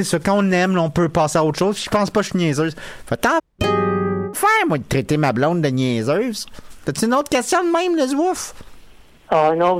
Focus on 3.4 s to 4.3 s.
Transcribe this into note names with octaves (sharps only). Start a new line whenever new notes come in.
G2 E3 F#3 B3 G4 G#4 D#5